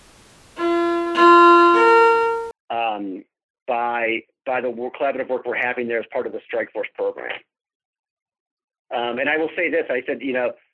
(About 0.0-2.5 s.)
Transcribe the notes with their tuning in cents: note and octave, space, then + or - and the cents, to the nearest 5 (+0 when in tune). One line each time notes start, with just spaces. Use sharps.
F4 -40
F4 -25
A#4 -25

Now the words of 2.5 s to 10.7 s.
um, by by the collaborative work we're having there as part of the Strike Force program. Um, and I will say this: I said, you know,